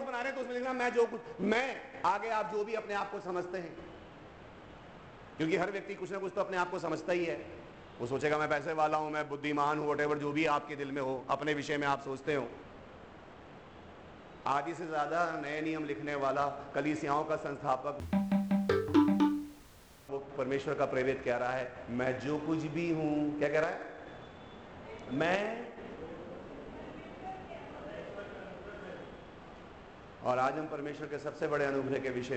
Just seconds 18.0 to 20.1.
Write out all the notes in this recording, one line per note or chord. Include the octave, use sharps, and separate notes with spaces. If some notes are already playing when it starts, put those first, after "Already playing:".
Already playing: E2
G3
G3
G3
G2 G4 A4
G2
D4 E4
G3
D4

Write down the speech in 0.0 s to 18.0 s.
बना रहे हैं तो उसमें लिखना, मैं जो कुछ, मैं, आगे आप जो भी अपने आप को समझते हैं। क्योंकि हर व्यक्ति कुछ ना कुछ तो अपने आप को समझता ही है। वो सोचेगा, मैं पैसे वाला हूँ, मैं बुद्धिमान हूँ वट जो भी आपके दिल में हो, अपने विषय में आप सोचते हो। आदि से ज़्यादा नए नियम लिखने वाला कलीसियाओं का संस्थापक,